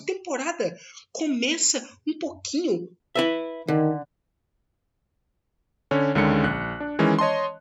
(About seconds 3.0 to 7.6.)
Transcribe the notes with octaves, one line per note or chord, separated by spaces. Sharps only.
E4 B4 E5
D3 D#3
D3 C#4 C#5
C#2 D3 D#3 G#3 C#4 C#7
A#1 F#6
D4
D#3 E3 G#3 C#4
C#5 D#5 A5 C6